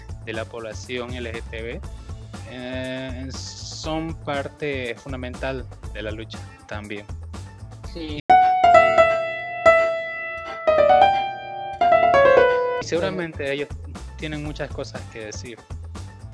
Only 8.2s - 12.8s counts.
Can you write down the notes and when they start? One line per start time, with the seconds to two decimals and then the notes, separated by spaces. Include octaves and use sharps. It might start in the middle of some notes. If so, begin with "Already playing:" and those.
8.30 F#5
8.64 F5
8.74 E5
8.98 E5
9.66 E5
10.67 D#5
10.78 D5
10.89 F#5
11.01 G5
11.81 F5
11.92 E5
12.03 F5
12.14 C#5
12.25 C5
12.37 B4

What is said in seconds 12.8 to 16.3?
seguramente ellos tienen muchas cosas que decir.